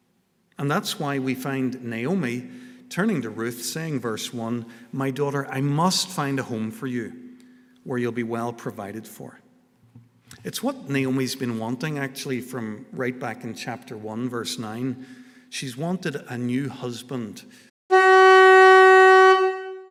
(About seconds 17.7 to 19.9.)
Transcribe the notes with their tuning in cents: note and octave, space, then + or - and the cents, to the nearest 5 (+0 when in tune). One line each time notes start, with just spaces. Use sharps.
F#4 +35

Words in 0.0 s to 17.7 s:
And that's why we find Naomi turning to Ruth, saying, verse 1 My daughter, I must find a home for you where you'll be well provided for. It's what Naomi's been wanting actually from right back in chapter 1, verse 9. She's wanted a new husband